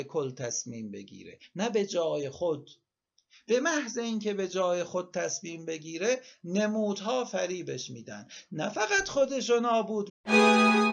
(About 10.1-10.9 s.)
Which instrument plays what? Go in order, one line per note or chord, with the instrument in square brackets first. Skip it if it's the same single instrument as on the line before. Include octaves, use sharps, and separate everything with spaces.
[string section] A3 G#5 D#6 [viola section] G4 G#4 B4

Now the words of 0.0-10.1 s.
کل تصمیم بگیره نه به جای خود. به محض اینکه به جای خود تصمیم بگیره نمودها فریبش میدن. نه فقط خودش رو نابود